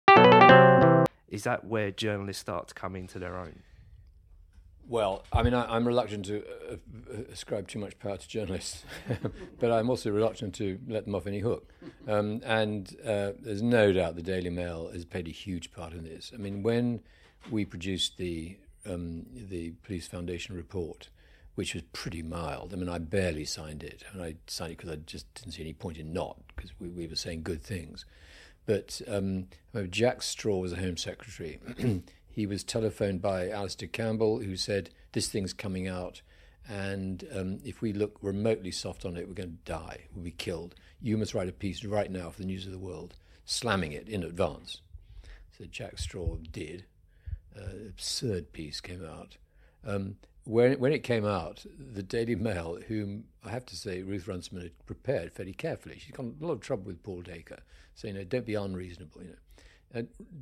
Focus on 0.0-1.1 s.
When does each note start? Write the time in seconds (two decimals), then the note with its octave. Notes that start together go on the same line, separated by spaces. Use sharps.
0.08 G4
0.16 B2 F#3 A4
0.24 B4
0.32 A4
0.41 G4
0.49 C3 F#3 C4
0.81 C3 E3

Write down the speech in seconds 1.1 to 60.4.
Is that where journalists start to come into their own? Well, I mean, I, am reluctant to uh, uh, ascribe too much power to journalists, but I'm also reluctant to let them off any hook. Um, and uh, there's no doubt the Daily Mail has played a huge part in this. I mean, when we produced the um, the Police Foundation report, which was pretty mild. I mean, I barely signed it, and I signed it because I just didn't see any point in not, because we, we were saying good things. But um, Jack Straw was the Home Secretary. he was telephoned by Alastair Campbell, who said, This thing's coming out, and um, if we look remotely soft on it, we're going to die, we'll be killed. You must write a piece right now for the News of the World, slamming it in advance. So Jack Straw did. Uh, absurd piece came out. Um, when, when it came out, the Daily Mail, whom I have to say Ruth Runciman had prepared fairly carefully, she's got a lot of trouble with Paul Dacre, saying, no, don't be unreasonable, you know. And